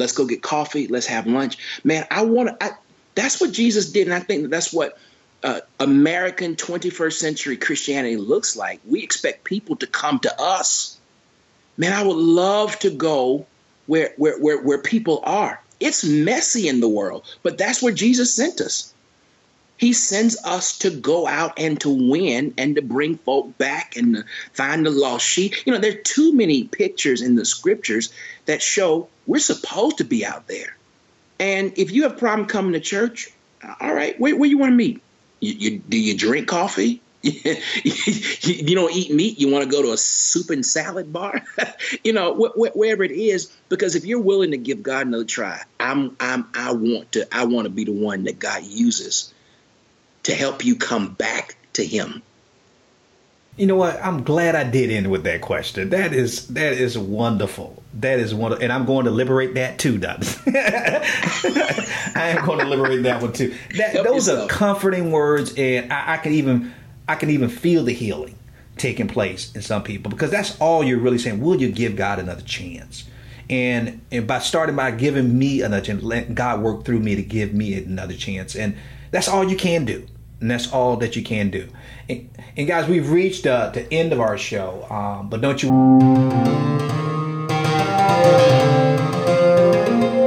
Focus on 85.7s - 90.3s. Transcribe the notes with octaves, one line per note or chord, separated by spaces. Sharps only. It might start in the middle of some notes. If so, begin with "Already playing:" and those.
Already playing: C3
C3
C3
A#2
D3
D3
D#3
D#3
D#3
G3
G3
F3
D#3
D3
C3
D3
D#3
F3
F3
G3
G#3
A#3
C4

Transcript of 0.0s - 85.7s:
Let's go get coffee. Let's have lunch. Man, I want to. That's what Jesus did, and I think that that's what uh, American 21st century Christianity looks like. We expect people to come to us. Man, I would love to go where where where, where people are. It's messy in the world, but that's where Jesus sent us. He sends us to go out and to win and to bring folk back and to find the lost sheep. You know, there are too many pictures in the scriptures that show we're supposed to be out there. And if you have a problem coming to church, uh, all right, where, where you want to meet? You, you, do you drink coffee? you don't eat meat. You want to go to a soup and salad bar, you know, wh- wh- wherever it is. Because if you're willing to give God another try, I'm, I'm, I want to, I want to be the one that God uses to help you come back to him? You know what? I'm glad I did end with that question. That is that is wonderful. That is wonderful, and I'm going to liberate that too, Doug. I am going to liberate that one too. That, those yourself. are comforting words, and I, I can even I can even feel the healing taking place in some people because that's all you're really saying. Will you give God another chance? And and by starting by giving me another chance, let God work through me to give me another chance, and that's all you can do. And that's all that you can do. And, and guys, we've reached uh, the end of our show, um, but don't you